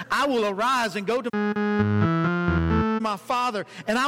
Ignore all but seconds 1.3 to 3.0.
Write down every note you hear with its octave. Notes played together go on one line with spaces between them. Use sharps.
G#3
G#3
G#2
E3
F3
E2
A3